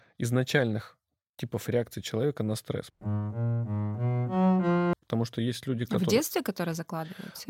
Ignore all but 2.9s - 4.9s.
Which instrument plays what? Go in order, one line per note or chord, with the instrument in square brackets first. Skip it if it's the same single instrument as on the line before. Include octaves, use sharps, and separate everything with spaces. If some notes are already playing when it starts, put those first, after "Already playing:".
[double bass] G#2
A#2
G#2
B2
F#3
F3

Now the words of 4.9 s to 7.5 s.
Потому что есть люди, которые... В детстве, которые закладываются?